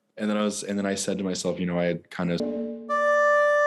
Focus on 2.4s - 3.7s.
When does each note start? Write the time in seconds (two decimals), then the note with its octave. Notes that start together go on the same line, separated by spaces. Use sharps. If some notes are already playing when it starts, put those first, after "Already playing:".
Already playing: A#3 D4 A4 D5
2.89 D5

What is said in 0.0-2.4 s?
and then I was and then I said to myself, you know, I kind of